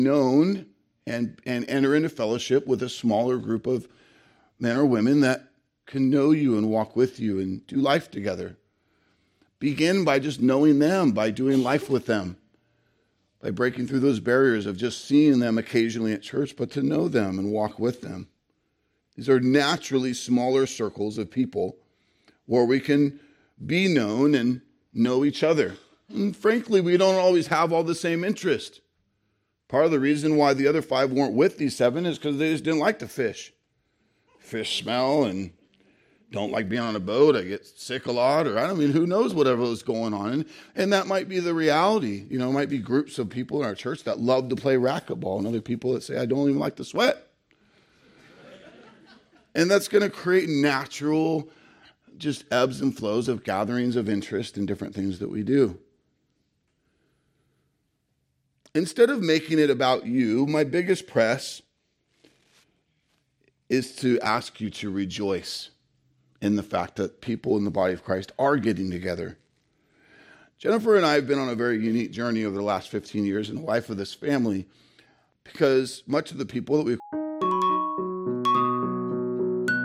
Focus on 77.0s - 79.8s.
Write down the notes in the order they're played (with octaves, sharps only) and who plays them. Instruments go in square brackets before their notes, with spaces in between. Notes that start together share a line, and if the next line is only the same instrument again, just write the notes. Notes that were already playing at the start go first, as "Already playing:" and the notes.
Already playing: [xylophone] G#5
[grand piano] D#4
[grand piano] F#3 [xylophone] C#6
[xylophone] B5
C#6
[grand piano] D#4
F#3
B2
[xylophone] C#6
[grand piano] B2 [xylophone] D#6
[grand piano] F#3
B2
F#3
[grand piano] B2 [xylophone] F#6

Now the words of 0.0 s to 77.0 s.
known and, and enter into fellowship with a smaller group of men or women that can know you and walk with you and do life together. Begin by just knowing them, by doing life with them by breaking through those barriers of just seeing them occasionally at church, but to know them and walk with them. These are naturally smaller circles of people where we can be known and know each other. And frankly, we don't always have all the same interest. Part of the reason why the other five weren't with these seven is because they just didn't like to fish. Fish smell and don't like being on a boat. I get sick a lot, or I don't mean who knows whatever is going on. And, and that might be the reality. You know, might be groups of people in our church that love to play racquetball, and other people that say, I don't even like to sweat. and that's going to create natural, just ebbs and flows of gatherings of interest in different things that we do. Instead of making it about you, my biggest press is to ask you to rejoice in the fact that people in the body of Christ are getting together. Jennifer and I have been on a very unique journey over the last 15 years in the life of this family because much of the people that we've